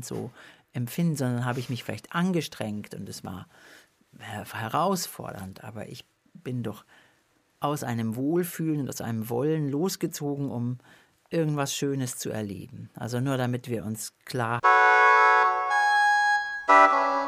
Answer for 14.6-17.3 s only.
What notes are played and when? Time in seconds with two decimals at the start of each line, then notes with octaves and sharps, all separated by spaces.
14.64 F#4 A4 B4 C#5
15.70 G#5
16.69 D4 G4 B4 E5
16.91 C#4